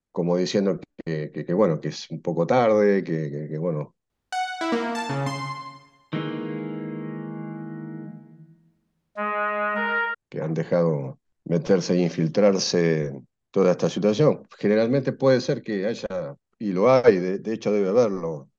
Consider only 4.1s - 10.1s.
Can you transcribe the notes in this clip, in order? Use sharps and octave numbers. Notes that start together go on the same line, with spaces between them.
F#5
E4
A#3
A5
C#3
C6
D#3 E3 G#3 A#3 D#4
G#3
A#4